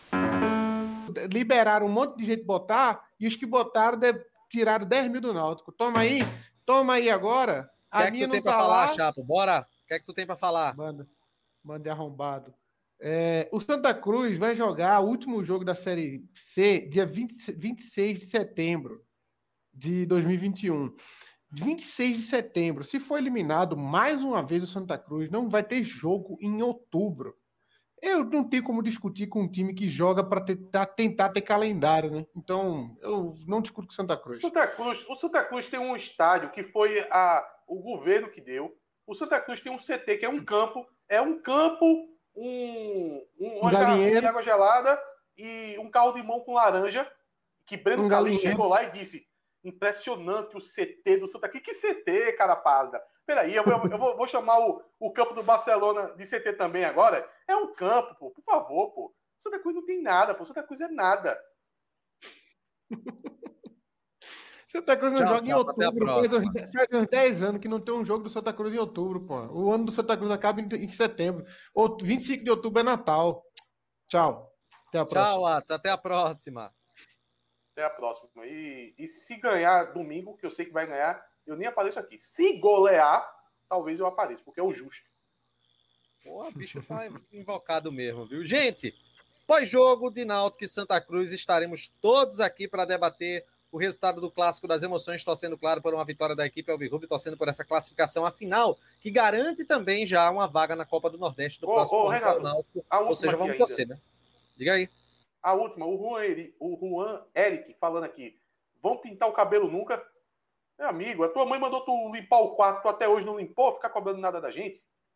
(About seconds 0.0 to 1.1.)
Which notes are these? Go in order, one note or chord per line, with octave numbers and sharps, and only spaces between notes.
F#2
A2
F#2
A3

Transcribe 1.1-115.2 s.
liberaram um monte de gente botar e os que botaram de, tiraram 10 mil do Náutico. Toma aí, toma aí agora. A que é que tu tem tá pra falar, lá. Chapo? Bora. O que é que tu tem pra falar? Manda. Manda arrombado. É, o Santa Cruz vai jogar o último jogo da Série C dia 20, 26 de setembro de 2021. 26 de setembro. Se for eliminado mais uma vez o Santa Cruz, não vai ter jogo em outubro. Eu não tenho como discutir com um time que joga para tentar, tentar ter calendário, né? Então, eu não discuto com o Santa Cruz. Santa Cruz. O Santa Cruz tem um estádio que foi a, o governo que deu. O Santa Cruz tem um CT, que é um campo. É um campo, um, um uma garrafa de água gelada e um caldo de mão com laranja. Que Breno um chegou lá e disse: Impressionante o CT do Santa Cruz. Que CT, cara pálida? Peraí, eu, eu, eu vou, vou, chamar o, o campo do Barcelona de CT também agora. É um campo, pô, por favor, pô. Santa Cruz não tem nada, pô. Santa Cruz é nada. Santa Cruz não tchau, joga tchau, em outubro. Faz uns, faz uns 10 anos que não tem um jogo do Santa Cruz em outubro, pô. O ano do Santa Cruz acaba em, em setembro. Ou 25 de outubro é Natal. Tchau. Até a próxima. Tchau, Atos. Até a próxima. Até a próxima. E, e se ganhar domingo, que eu sei que vai ganhar, eu nem apareço aqui. Se golear, talvez eu apareça, porque é o justo. Pô, o bicho tá invocado mesmo, viu? Gente, pós-jogo de Náutico e Santa Cruz, estaremos todos aqui para debater o resultado do clássico das emoções, torcendo, claro, por uma vitória da equipe Alvirrubio, torcendo por essa classificação, afinal, que garante também já uma vaga na Copa do Nordeste do ô, próximo ô, ano. Náutico, ou seja, vamos torcer, né? Diga aí. A última, o Juan, o Juan Eric falando aqui. Vão pintar o cabelo nunca? Meu amigo, a tua mãe mandou tu limpar o quarto, tu até hoje não limpou, ficar cobrando nada da gente?